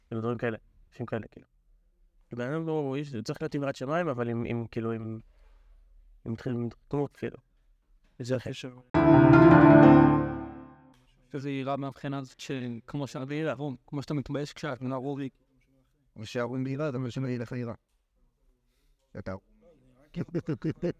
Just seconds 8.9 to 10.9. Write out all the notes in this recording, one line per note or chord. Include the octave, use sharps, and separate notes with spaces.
D2 E4
C3
E3 F4
E4
D2 D4
E4
A2 D4
C4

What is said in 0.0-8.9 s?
דברים כאלה. אנשים כאלה, כאילו. בן אדם לא, יש, צריך להיות עם יראת שמיים, אבל עם, כאילו, עם... עם תחומות, כאילו. זה אחר.